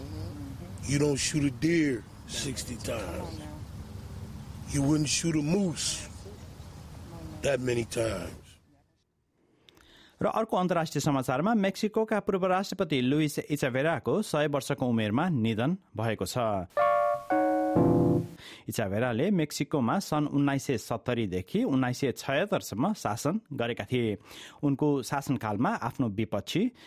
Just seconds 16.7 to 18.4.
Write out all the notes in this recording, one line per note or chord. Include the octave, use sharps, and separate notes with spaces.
D5 F5 C#6
D#4 C#5 F#5
F2 A2 C3 E3 D4 F4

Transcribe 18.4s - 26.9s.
इचाभेराले मेक्सिकोमा सन् उन्नाइस सय सत्तरीदेखि उन्नाइस सय छयत्तरसम्म शासन गरेका थिए। उनको शासनकालमा आफ्नो विपक्षी